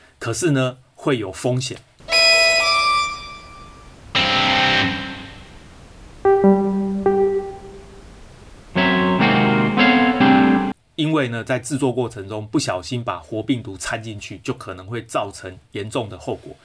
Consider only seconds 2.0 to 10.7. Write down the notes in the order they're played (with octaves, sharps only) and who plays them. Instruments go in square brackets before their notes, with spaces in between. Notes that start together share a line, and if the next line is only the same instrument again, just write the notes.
[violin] E5 D#7
D6
[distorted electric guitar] G2 C4
[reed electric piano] G4
G3
G4
[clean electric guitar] F#2 F#3 C4 C#5 E5
C3 D#3 G#3 A#3 C4 F#4
B3 C4 A4 C#5 D#5 F5
G3 A3 C4 D4 G4 G#4